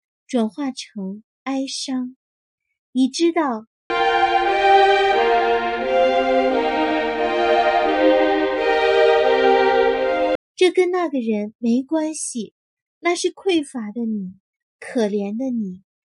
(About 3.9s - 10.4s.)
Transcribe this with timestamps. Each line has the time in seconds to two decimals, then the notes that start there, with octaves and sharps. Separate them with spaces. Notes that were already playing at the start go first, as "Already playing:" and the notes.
Already playing: F4 A#4 G5
4.46 G4 D#5 G5
5.14 A#3 F4 A#4
5.82 C4 G4 C5 F5
6.51 A#3 D#4 A#4 G5
7.18 A#3 F4 D#5 G5
7.87 D#4 G4 C5
8.55 G4 A#4 D#5 G5
9.24 C4 G4 A#4
9.92 D#4 C5 F5